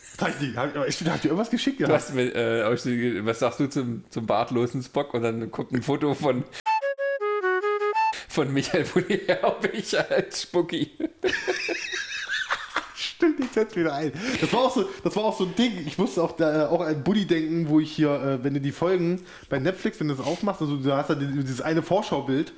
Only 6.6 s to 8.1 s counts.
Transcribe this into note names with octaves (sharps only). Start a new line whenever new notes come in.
A5
C#5
C#5
G#4
F#4
G#4
G#4
A5